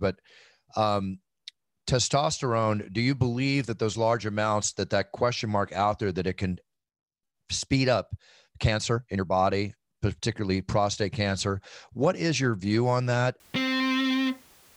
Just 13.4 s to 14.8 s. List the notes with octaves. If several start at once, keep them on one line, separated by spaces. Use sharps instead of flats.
C4